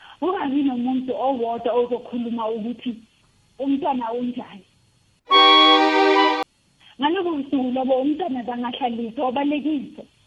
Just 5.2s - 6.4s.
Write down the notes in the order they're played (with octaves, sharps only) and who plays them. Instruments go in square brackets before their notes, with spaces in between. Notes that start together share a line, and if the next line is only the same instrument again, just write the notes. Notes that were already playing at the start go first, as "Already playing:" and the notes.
[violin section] D#4 G4 B4 [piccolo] C#6
[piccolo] B5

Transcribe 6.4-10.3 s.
Ngalobo busuku lobo umntwana bangahlaliswa wabalekiswa